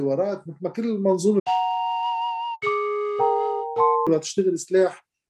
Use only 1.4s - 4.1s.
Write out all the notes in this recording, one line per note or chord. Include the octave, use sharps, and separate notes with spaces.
F#5 A#5
G#4 D6 C#7
A#4 G5 A#5
A#4 F#5 A5 C6